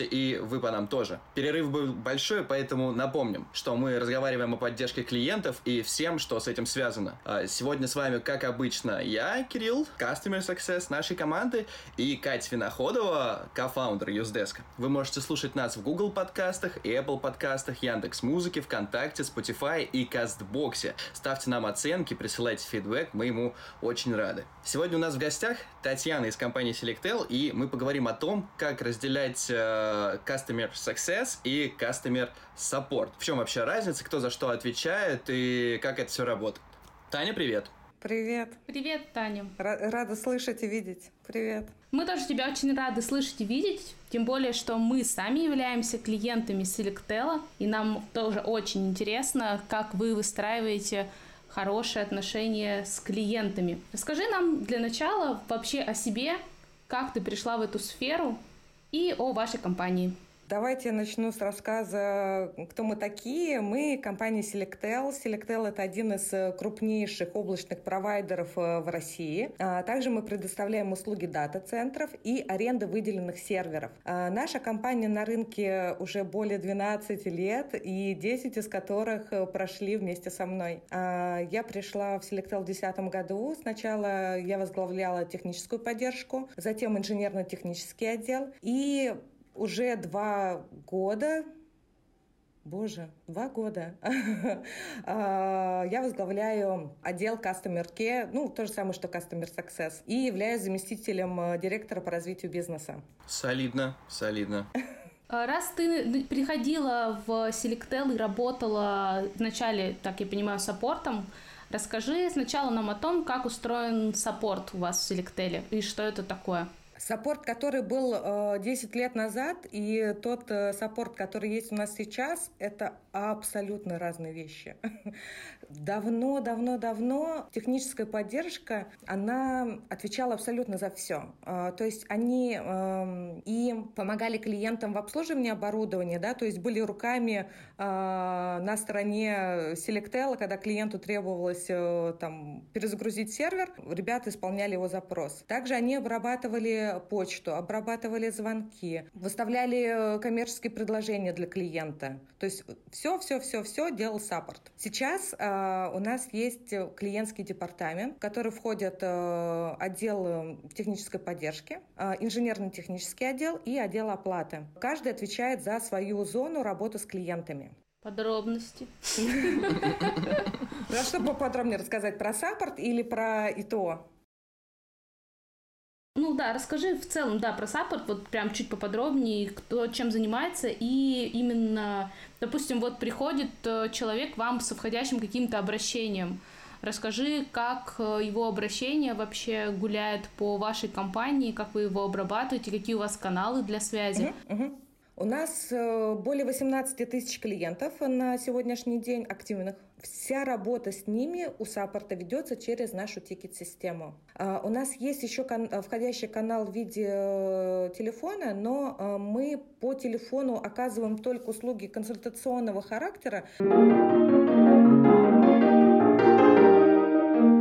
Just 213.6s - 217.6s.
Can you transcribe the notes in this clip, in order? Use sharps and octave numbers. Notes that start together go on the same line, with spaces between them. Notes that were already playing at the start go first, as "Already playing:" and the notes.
Already playing: G3
A#3 F4 G#4
A#2 D#4 G4
A#2 D#4
A#2 C#4
A#3 D#4
G4
A#3 C#4 F4
C#3
C#2 F4 G#4
A#3 D#4 G4
A#3 C#4 F4
A#3 D#4 G4
A#2 D#4 G4
A#1 F4 G#4
A#2 G4 A#4
A#1 G#4 C5
G3 G4 A#4
D#4
D#4
D#4
A#3